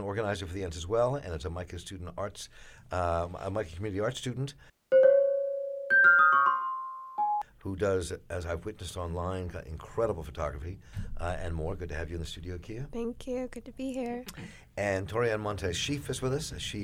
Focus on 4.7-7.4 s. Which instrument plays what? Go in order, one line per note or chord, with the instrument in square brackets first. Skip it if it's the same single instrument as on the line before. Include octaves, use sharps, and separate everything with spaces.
[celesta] C5
C#5
G6
F6
D#6
C#6
C6
G#5